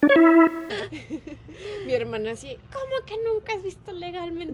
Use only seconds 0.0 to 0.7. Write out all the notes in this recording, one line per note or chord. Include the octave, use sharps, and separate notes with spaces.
D4
C#5
E4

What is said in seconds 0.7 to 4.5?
Mi hermana así, ¿cómo que nunca has visto legalmente?